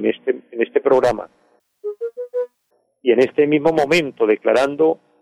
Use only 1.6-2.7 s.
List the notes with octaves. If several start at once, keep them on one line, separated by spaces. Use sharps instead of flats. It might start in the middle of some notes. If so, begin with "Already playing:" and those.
G#4
A#4
B4
B4